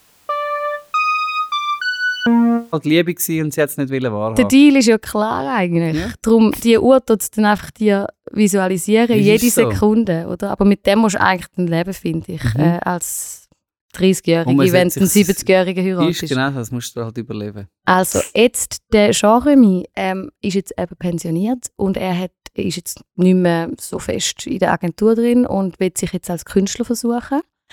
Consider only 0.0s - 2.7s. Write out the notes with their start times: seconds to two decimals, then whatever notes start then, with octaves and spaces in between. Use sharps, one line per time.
0.29 D5
0.94 D#6
1.52 D6
1.81 F#6
2.26 A#3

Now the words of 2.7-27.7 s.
halt Liebe gewesen und sie hat es nicht wollen Der wahrhaben. Deal ist ja klar eigentlich. Ja. Darum, die Uhr tut es dann einfach dir visualisieren, Das jede ist so. Sekunde, oder? Aber mit dem musst du eigentlich dann leben, finde ich, Mhm. äh, als Und man 30-Jährige, wenn du einen setzt sich- 70-Jährigen Ist heiratest. genau, das musst du halt überleben. Also jetzt der Jean-Remy ähm, ist jetzt eben pensioniert und er hat, ist jetzt nicht mehr so fest in der Agentur drin und will sich jetzt als Künstler versuchen.